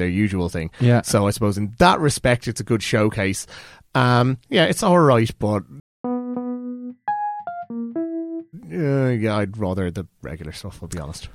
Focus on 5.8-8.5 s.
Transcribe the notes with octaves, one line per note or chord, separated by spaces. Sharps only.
B3
B3
G#5
F5
A#3
E4